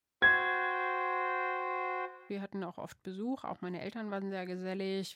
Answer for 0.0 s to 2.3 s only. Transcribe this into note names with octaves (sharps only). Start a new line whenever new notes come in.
F#4 C5 G5 G#6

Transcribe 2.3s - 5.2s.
Wir hatten auch oft Besuch. Auch meine Eltern waren sehr gesellig.